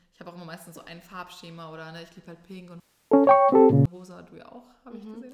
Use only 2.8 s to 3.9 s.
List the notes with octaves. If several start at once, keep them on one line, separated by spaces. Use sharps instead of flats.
C#4 A4
C#5 G5 C#6
C4 G4 A4
A#2 C#3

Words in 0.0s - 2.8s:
Ich habe auch immer meistens so ein Farbschema oder ne, ich liebe halt pink und